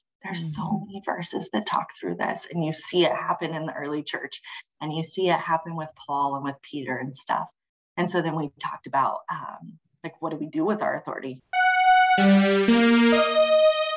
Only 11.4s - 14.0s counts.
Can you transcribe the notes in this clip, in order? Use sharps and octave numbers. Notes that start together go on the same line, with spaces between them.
F#5
G3
A#3
D#5